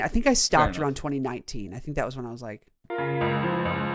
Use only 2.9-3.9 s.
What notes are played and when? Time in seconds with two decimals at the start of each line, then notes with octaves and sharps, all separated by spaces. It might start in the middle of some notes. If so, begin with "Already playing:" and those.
Already playing: F4 A#4
2.98 C#3
3.21 C#2
3.43 F3
3.65 C#2